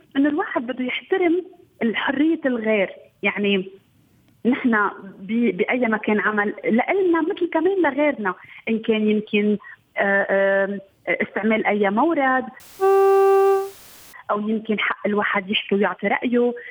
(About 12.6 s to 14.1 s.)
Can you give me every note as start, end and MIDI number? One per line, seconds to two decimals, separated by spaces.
12.82 13.65 67